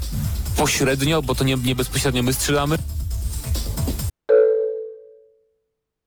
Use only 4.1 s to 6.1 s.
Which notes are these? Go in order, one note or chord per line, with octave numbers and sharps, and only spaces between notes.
A4 B4 C#5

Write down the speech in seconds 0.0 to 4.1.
pośrednio, bo to nie, nie bezpośrednio my strzelamy.